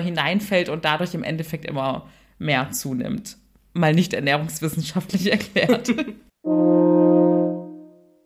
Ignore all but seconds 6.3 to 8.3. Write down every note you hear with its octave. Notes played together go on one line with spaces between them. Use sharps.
F3 D#4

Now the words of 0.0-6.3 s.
hineinfällt und dadurch im Endeffekt immer mehr zunimmt. Mal nicht ernährungswissenschaftlich erklärt.